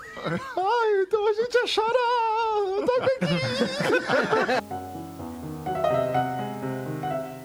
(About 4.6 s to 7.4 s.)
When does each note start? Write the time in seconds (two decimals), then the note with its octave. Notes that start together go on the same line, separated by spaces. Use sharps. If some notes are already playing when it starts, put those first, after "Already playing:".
Already playing: F#2 G#3
4.70 F#2 F#5
4.95 E3
5.19 E2
5.43 D#3
5.66 F#3 F#5
5.75 E5
5.84 D#5
5.90 C3 E5
6.14 C3 F#5
6.39 G#3
6.62 C3
6.86 D#3
7.03 F#5
7.10 C3 E5